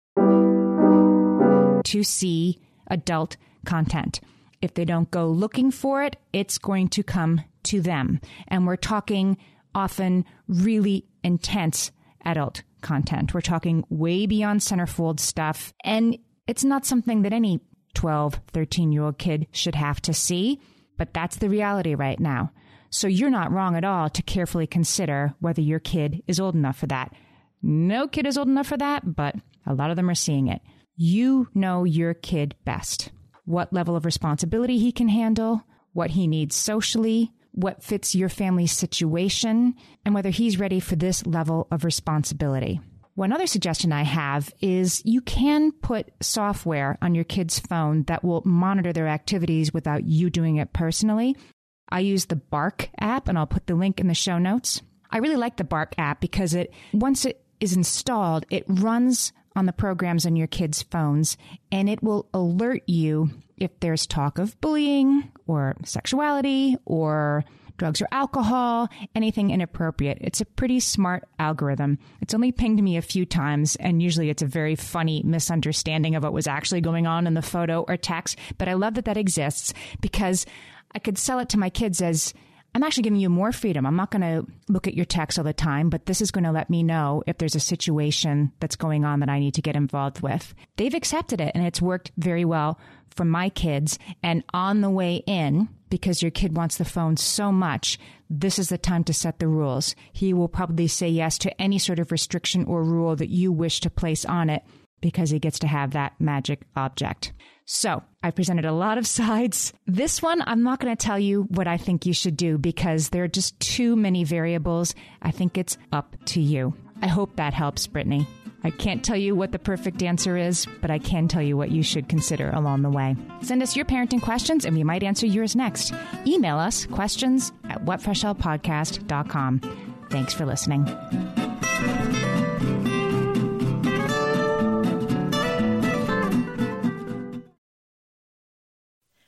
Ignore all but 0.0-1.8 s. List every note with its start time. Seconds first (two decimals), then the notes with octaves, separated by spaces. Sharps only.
0.17 G3 B3 E4
0.78 G3 B3 D#4
1.38 C#3 G3 B3